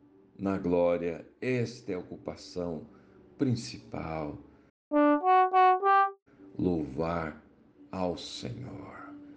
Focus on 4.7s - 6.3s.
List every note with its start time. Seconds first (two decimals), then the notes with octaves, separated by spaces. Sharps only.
4.93 D4
5.23 F#4
5.53 F#4
5.83 G4